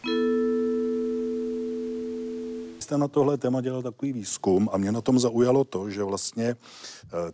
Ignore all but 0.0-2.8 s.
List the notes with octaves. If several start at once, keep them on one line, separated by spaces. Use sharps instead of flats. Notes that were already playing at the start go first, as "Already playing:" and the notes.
B3 E4 A4